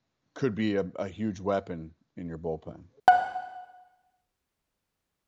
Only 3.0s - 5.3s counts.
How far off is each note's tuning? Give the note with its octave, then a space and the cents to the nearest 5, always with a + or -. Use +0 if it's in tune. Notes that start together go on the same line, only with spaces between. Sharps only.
F#5 -20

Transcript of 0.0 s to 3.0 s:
could be a, a huge weapon in your bullpen.